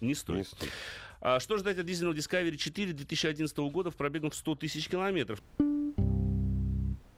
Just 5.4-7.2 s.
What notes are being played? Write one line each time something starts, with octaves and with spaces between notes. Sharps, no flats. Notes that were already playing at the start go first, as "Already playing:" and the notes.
D4
C2 G2